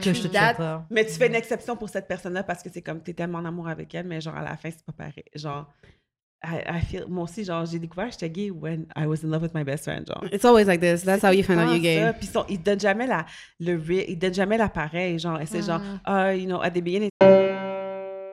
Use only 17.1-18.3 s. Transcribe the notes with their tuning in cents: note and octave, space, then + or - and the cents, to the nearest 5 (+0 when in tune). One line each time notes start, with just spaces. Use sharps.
G3 -30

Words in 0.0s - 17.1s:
je treat that. Mais tu fais une exception pour cette personne-là parce que c'est comme t'es tellement en amour avec elle, mais genre à la fin, c'est pas pareil. Genre, I, I feel, moi aussi, genre, j'ai découvert que j'étais gay when I was in love with my best friend, genre. It's always like this. That's how you find out you're gay. Puis ils donnent jamais la, le ils donnent jamais l'appareil, genre, et c'est genre, ah, you know, at the beginning,